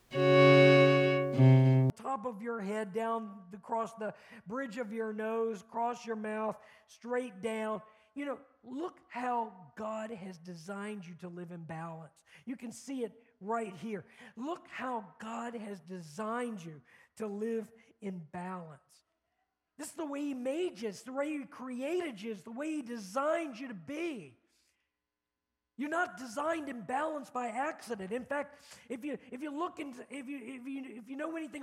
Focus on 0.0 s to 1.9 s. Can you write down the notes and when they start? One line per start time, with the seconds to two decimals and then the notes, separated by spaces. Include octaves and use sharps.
0.16 C#3 F#4 C#5
1.34 C3